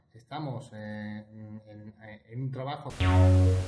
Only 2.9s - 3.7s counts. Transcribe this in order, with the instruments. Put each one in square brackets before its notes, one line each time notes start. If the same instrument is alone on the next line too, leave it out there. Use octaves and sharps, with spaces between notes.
[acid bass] F#2